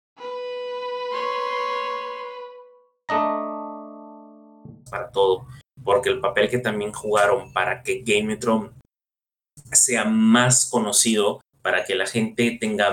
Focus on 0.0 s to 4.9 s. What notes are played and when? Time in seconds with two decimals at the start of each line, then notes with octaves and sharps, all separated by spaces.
0.18 B4
1.11 C#5 C6
3.09 A3 D4 D#5 A#5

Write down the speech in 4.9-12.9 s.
para todo, porque el papel que también jugaron para que Gametron sea más conocido, para que la gente tenga